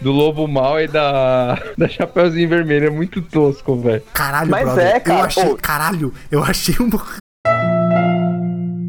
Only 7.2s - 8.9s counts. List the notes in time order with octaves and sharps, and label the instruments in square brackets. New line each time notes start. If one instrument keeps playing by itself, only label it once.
[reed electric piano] A#2 [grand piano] E5
[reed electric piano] F3
F3
[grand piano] E5
[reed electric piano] F3 [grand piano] F5